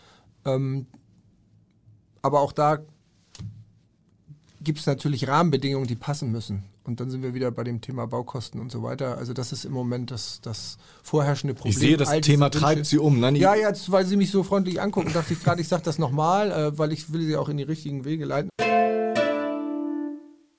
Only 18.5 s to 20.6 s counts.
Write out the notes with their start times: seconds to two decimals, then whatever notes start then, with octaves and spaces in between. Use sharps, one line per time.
18.59 A3 F4 C5
19.15 D4 E4 E5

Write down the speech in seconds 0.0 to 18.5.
Ähm, aber auch da gibt es natürlich Rahmenbedingungen, die passen müssen. Und dann sind wir wieder bei dem Thema Baukosten und so weiter. Also das ist im Moment das, das vorherrschende Problem. Ich sehe, das Thema treibt Sie um. Ne? Ja, jetzt, weil Sie mich so freundlich angucken, dachte ich gerade, ich sage das nochmal, äh, weil ich will Sie auch in die richtigen Wege leiten.